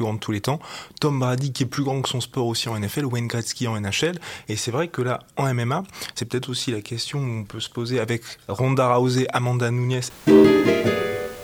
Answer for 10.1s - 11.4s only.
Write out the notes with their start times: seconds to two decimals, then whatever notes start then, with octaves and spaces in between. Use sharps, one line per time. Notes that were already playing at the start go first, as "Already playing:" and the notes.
10.27 A3 D#4 E4 G4 A4 B4
10.44 D4 E4 G#4
10.65 F4 G#4 A#4 D5 E5
10.84 G#4 B4 D5 F#5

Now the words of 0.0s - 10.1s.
grand de tous les temps. Tom Brady qui est plus grand que son sport aussi en NFL. Wayne Gretzky en NHL. Et c'est vrai que là, en MMA, c'est peut-être aussi la question où on peut se poser avec Ronda Rousey, Amanda Nunes